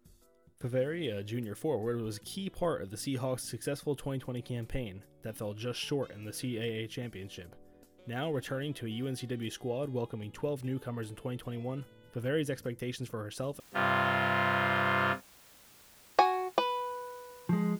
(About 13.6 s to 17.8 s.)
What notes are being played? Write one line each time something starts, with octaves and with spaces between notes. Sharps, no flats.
G2 C3 F4
F#4 G#5
B4
F3 G#3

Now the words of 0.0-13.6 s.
Faveri, a junior forward, was a key part of the Seahawks' successful 2020 campaign that fell just short in the CAA championship. Now returning to a UNCW squad welcoming 12 newcomers in 2021, Faveri's expectations for herself